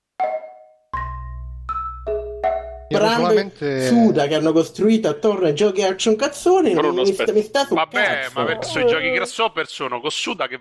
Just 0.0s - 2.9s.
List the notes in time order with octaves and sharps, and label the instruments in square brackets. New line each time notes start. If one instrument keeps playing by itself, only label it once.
[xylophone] D#5 F#5
[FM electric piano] B1 [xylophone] C6 A#6
[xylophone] E6
G#4 E5
E5 F#5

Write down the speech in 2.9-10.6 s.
ero brand solamente- Suda che hanno costruito attorno ai giochi action cazzoni. Bruno, mi, sta, aspetta. mi sta sul Vabbè, cazzo. ma per, sui giochi grasshopper sono con Suda che